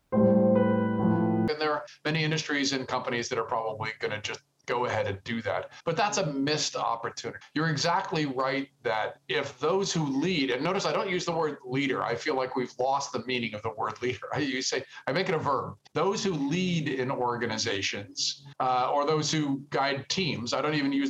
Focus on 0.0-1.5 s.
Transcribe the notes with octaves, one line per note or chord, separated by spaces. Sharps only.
A2 G3 C5
B4
A2 F3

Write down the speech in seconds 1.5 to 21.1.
And there are many industries and companies that are probably going to just go ahead and do that. But that's a missed opportunity. You're exactly right that if those who lead, and notice I don't use the word leader, I feel like we've lost the meaning of the word leader. I you say I make it a verb. Those who lead in organizations uh, or those who guide teams, I don't even use